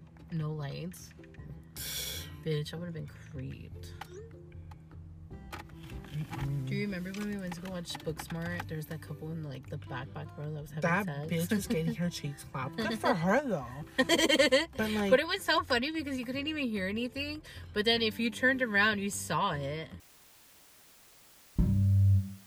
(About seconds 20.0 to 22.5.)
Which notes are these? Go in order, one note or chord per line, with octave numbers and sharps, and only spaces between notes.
G2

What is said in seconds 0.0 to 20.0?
No lights. Bitch, I would have been creeped. Do you remember when we went to go watch Booksmart? There's that couple in like the back back row that was having That sex. bitch was getting her cheeks clapped. Good for her though. But like, but it was so funny because you couldn't even hear anything. But then if you turned around, you saw it.